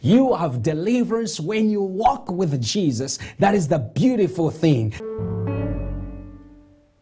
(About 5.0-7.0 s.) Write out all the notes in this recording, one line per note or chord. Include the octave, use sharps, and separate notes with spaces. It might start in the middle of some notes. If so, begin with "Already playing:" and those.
Already playing: A3
G#2 F3
C#4
F#1 D4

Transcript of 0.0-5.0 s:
You have deliverance when you walk with Jesus. That is the beautiful thing.